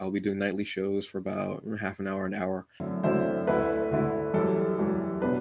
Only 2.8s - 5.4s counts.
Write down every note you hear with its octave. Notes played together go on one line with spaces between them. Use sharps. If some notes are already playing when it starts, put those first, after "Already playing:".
Already playing: F#2 D3 A3 C4 E4
F#2 D3 A3 C4 E4 C5
D2 D3 A3 E4 B4
D2 D3 A3 E4
F#2 E3 G3 A4
F#2 E3 G3
B2 F#3 B3 D4 B4